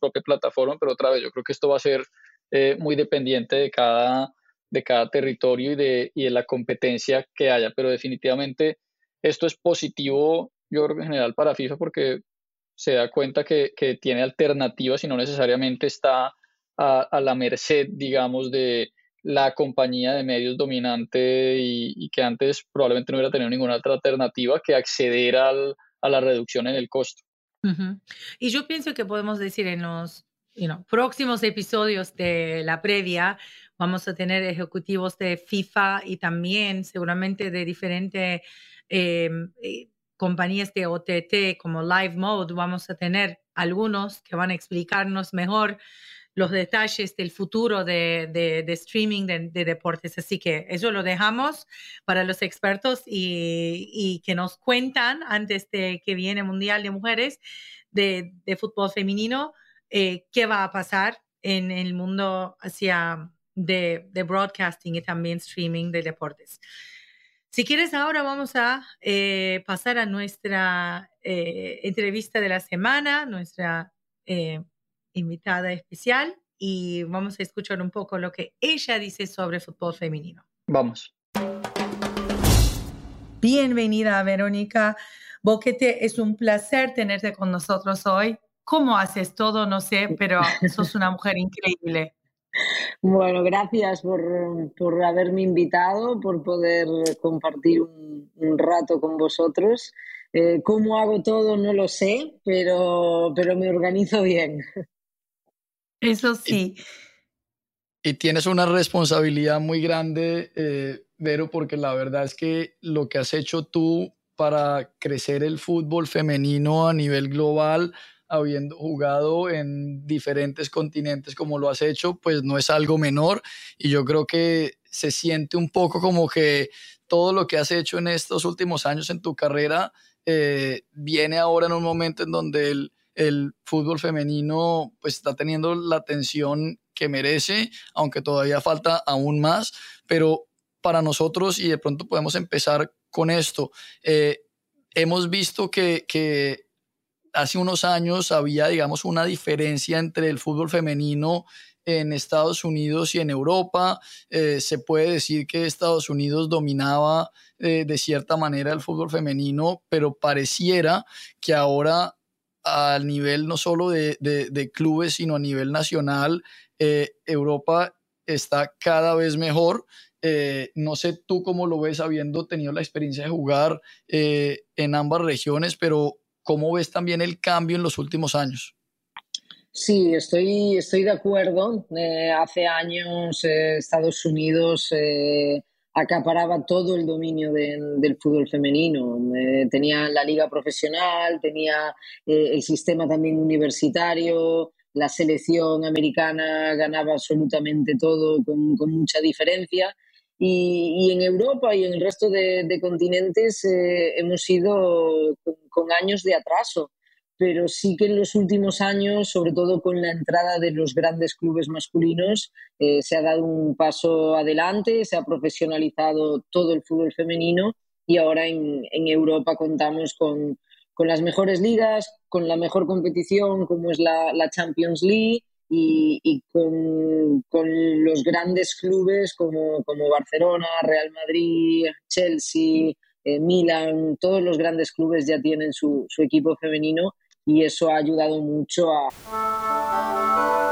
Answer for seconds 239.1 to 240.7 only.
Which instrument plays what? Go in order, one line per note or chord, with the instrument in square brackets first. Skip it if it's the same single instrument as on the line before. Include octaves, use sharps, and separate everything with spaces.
[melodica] A3
A4
A3
A4
D4
A3 G4
A3 A4
D4 B4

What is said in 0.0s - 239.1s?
propia plataforma, pero otra vez yo creo que esto va a ser eh, muy dependiente de cada, de cada territorio y de, y de la competencia que haya, pero definitivamente esto es positivo, yo creo que en general para FIFA porque se da cuenta que, tiene alternativas y no necesariamente está a, a la merced, digamos, de, la compañía de medios dominante y, que antes probablemente no hubiera tenido ninguna otra alternativa que acceder al, a la reducción en el costo. Y yo pienso que podemos decir en los próximos episodios de la previa, Vamos a tener ejecutivos de FIFA y también seguramente de diferentes em, eh, compañías de OTT como Live Mode. Vamos a tener algunos que van a explicarnos mejor los detalles del futuro de, streaming de, deportes. Así que eso lo dejamos para los expertos y, que nos cuentan antes de que viene Mundial de Mujeres de, fútbol femenino eh, qué va a pasar en el mundo hacia de, broadcasting y también streaming de deportes. Si quieres, ahora vamos a eh, pasar a nuestra eh, entrevista de la semana, nuestra invitada especial y vamos a escuchar un poco lo que ella dice sobre fútbol femenino. Vamos. Bienvenida, Verónica Boquete. Es un placer tenerte con nosotros hoy. ¿Cómo haces todo? No sé, pero sos una mujer increíble. Bueno, gracias por, por haberme invitado, por poder compartir un, rato con vosotros. Eh, ¿Cómo hago todo? No lo sé, pero, pero me organizo bien. Eso sí. Y, tienes una responsabilidad muy grande, eh, Vero, porque la verdad es que lo que has hecho tú para crecer el fútbol femenino a nivel global, habiendo jugado en diferentes continentes como lo has hecho, pues no es algo menor. Y yo creo que se siente un poco como que todo lo que has hecho en estos últimos años en tu carrera eh, viene ahora en un momento en donde el, el fútbol femenino pues está teniendo la atención que merece, aunque todavía falta aún más, pero para nosotros, y de pronto podemos empezar con esto, eh, hemos visto que, hace unos años había, digamos, una diferencia entre el fútbol femenino en Estados Unidos y en Europa. Eh, se puede decir que Estados Unidos dominaba eh, de cierta manera el fútbol femenino, pero pareciera que ahora al nivel no solo de, clubes, sino a nivel nacional, eh, Europa está cada vez mejor. Eh, no sé tú cómo lo ves habiendo tenido la experiencia de jugar eh, en ambas regiones, pero ¿cómo ves también el cambio en los últimos años? Sí, estoy, estoy de acuerdo. hace años Estados Unidos acaparaba todo el dominio del fútbol femenino. Eh, tenía la liga profesional, tenía eh, el sistema también universitario, la selección americana ganaba absolutamente todo con, mucha diferencia. Y, en Europa y en el resto de, continentes eh, hemos ido con años de atraso pero sí que en los últimos años, sobre todo con la entrada de los grandes clubes masculinos, eh, se ha dado un paso adelante, se ha profesionalizado todo el fútbol femenino y ahora en, Europa contamos con, las mejores ligas, con la mejor competición como es la, Champions League y, con, los grandes clubes como, Barcelona, Real Madrid, Chelsea, eh, Milan, todos los grandes clubes ya tienen su, su equipo femenino y eso ha ayudado mucho